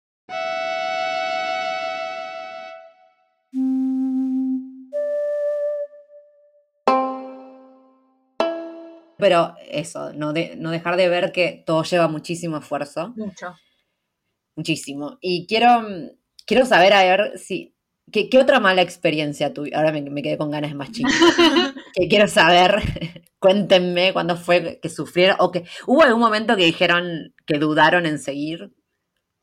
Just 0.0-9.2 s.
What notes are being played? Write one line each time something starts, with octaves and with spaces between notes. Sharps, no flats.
E5 F#5
C4
D5
C4
E4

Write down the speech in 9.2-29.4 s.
pero eso, no, no dejar de ver que todo lleva muchísimo esfuerzo. Mucho. Muchísimo. Y quiero, quiero saber, a ver, si, ¿qué, otra mala experiencia tuve? Ahora me, quedé con ganas más chicas. que quiero saber, cuéntenme cuándo fue que sufrieron, o que hubo algún momento que dijeron que dudaron en seguir.